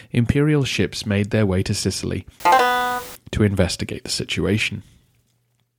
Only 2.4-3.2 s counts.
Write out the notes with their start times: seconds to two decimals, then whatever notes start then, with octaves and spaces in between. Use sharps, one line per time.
2.45 F3
2.52 C4
2.59 B3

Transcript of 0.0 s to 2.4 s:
imperial ships made their way to Sicily